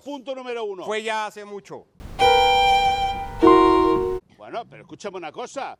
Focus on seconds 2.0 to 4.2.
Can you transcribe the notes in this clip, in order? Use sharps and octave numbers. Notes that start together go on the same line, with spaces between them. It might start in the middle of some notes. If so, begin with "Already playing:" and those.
A#4 B4 G5
E4 F#4 A#4 C6